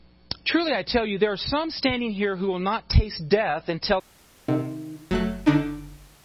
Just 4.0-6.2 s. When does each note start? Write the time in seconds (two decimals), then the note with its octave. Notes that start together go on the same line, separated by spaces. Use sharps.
4.48 C3 D#3
5.11 F#1 F#3 A3 F#6
5.46 D3 D4 D#4